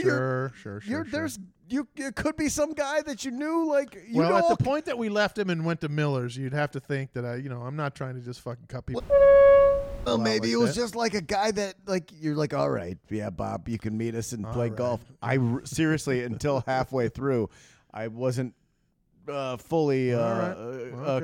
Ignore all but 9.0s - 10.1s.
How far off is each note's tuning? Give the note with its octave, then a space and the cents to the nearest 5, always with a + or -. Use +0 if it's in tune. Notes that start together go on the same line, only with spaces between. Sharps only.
C#5 +5